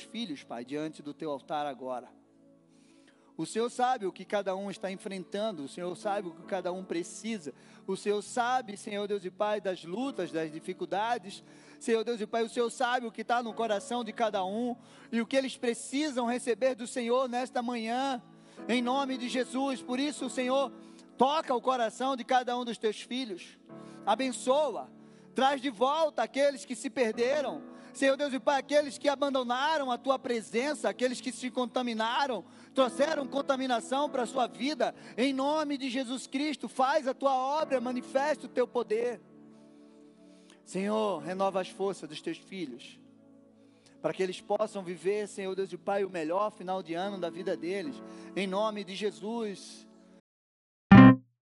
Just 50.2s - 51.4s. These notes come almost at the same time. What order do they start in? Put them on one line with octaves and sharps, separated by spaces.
G3 B2 C4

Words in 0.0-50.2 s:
filhos, Pai, diante do teu altar agora. O Senhor sabe o que cada um está enfrentando, o Senhor sabe o que cada um precisa. O Senhor sabe, Senhor Deus e Pai, das lutas, das dificuldades. Senhor Deus e Pai, o Senhor sabe o que está no coração de cada um e o que eles precisam receber do Senhor nesta manhã, em nome de Jesus. Por isso, Senhor, toca o coração de cada um dos teus filhos, abençoa, traz de volta aqueles que se perderam Senhor Deus e Pai, aqueles que abandonaram a tua presença, aqueles que se contaminaram, trouxeram contaminação para a sua vida, em nome de Jesus Cristo, faz a tua obra, manifesta o teu poder. Senhor, renova as forças dos teus filhos, para que eles possam viver, Senhor Deus e Pai, o melhor final de ano da vida deles, em nome de Jesus,